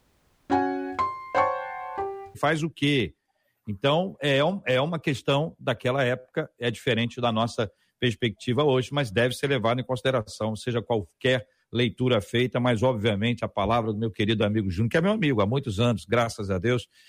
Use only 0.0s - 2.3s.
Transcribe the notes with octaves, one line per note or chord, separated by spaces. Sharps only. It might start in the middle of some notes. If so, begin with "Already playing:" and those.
C#4 F#4 F#5 G#5
C6
C5 C#5 F#5 G5 A5 C#6
G4